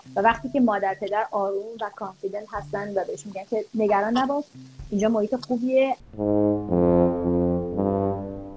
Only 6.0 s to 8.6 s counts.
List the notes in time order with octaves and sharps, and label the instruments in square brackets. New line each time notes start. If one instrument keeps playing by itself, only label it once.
[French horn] G#2
F2
F2
G2